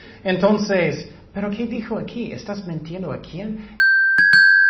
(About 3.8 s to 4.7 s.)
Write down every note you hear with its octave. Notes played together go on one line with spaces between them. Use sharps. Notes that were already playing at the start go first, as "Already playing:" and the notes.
Already playing: G6
G#6
G6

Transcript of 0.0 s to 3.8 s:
Entonces, Pero ¿qué dijo aquí? ¿Estás mintiendo a quién?